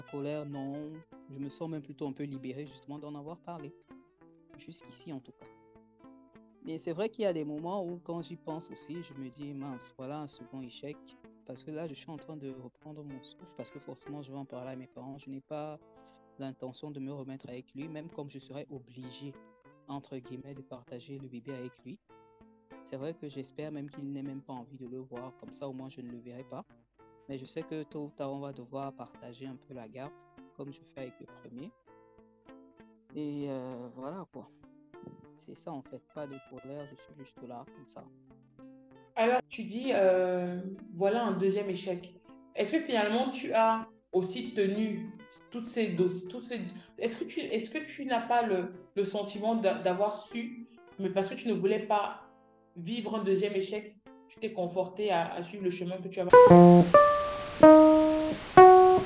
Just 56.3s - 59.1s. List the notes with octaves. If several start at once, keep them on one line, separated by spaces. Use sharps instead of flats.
B4
F3
D5
D#4
F#4